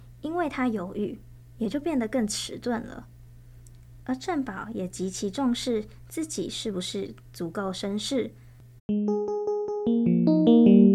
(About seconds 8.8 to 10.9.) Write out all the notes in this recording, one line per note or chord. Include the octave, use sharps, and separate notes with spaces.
G#3
G#4
G#4
G#4
G#4
A#3
F3
D#4
A#3
G3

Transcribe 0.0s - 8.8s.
因为他犹豫，也就变得更迟钝了。而正宝也极其重视自己是不是足够绅士。